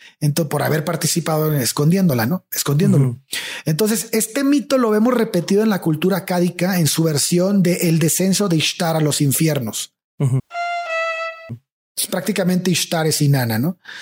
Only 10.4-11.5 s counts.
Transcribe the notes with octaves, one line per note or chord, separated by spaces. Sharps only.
F5
E5